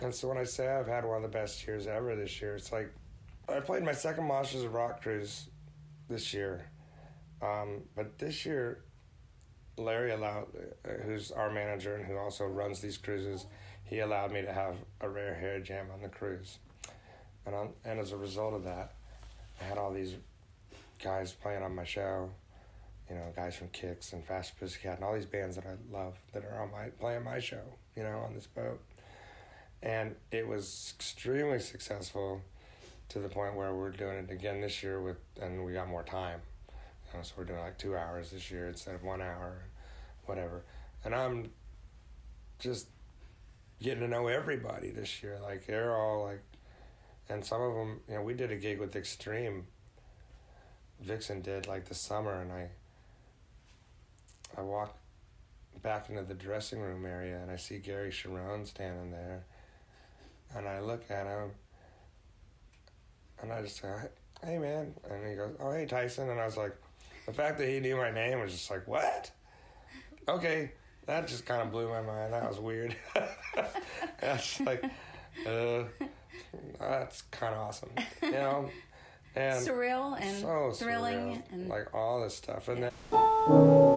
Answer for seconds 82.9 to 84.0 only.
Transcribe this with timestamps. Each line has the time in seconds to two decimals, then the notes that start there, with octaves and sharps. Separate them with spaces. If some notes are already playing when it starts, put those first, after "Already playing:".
83.12 A4 A5
83.47 B2 D#3 C#4